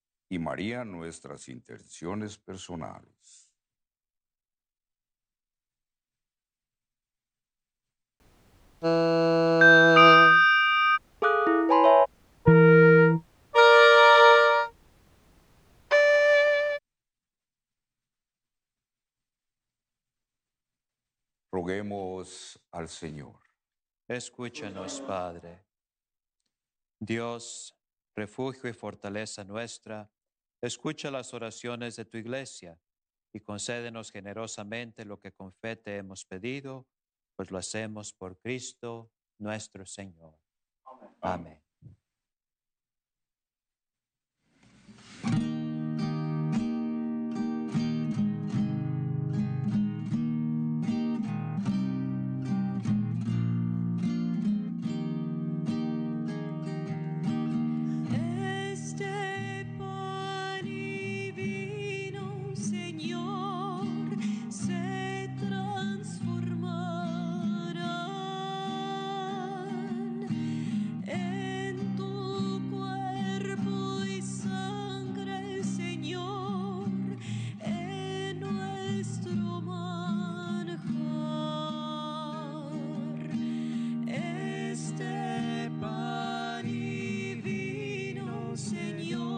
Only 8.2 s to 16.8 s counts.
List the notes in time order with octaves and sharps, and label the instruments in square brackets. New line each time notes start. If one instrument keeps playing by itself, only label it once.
[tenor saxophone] E3
[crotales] G6
D#6 D7
[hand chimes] G#4 A4 F5 D6 D#6 F#6
E4
B4 C#5 G#5 A5 B5 C6
C#5 E5 G#5
[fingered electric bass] E3 [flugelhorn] A#4
[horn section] A#4 D5
[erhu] D5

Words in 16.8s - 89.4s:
Roguemos al Señor. Escúchanos, Padre. Dios, refugio y fortaleza nuestra, escucha las oraciones de tu iglesia y concédenos generosamente lo que con fe te hemos pedido, pues lo hacemos por Cristo nuestro Señor. Amén. Este